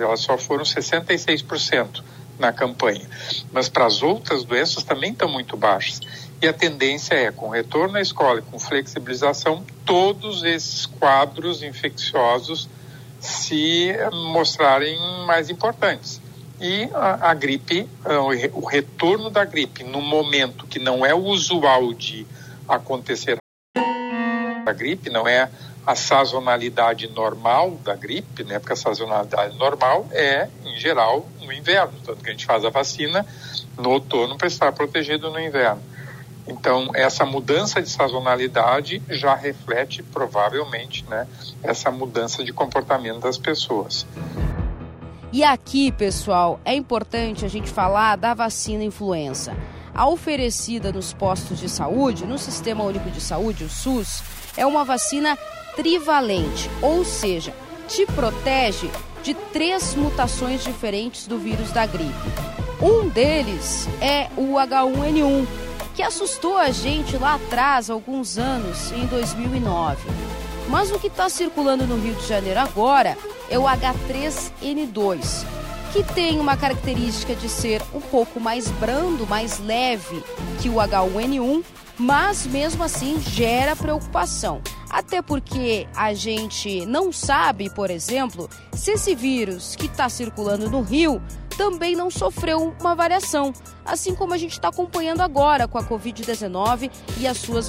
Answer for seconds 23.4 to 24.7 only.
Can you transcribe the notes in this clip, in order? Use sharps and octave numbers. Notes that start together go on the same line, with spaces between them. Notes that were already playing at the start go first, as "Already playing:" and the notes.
B3 A#5
A#3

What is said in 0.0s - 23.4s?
elas só foram 66% na campanha. Mas para as outras doenças também estão muito baixas. E a tendência é, com retorno à escola e com flexibilização, todos esses quadros infecciosos se mostrarem mais importantes. E a, a gripe, o retorno da gripe no momento que não é usual de acontecer